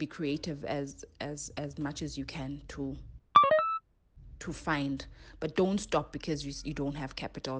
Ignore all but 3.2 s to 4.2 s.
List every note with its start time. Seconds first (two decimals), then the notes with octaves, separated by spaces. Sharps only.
3.36 D6
3.44 C#5
3.51 D#5
3.59 E6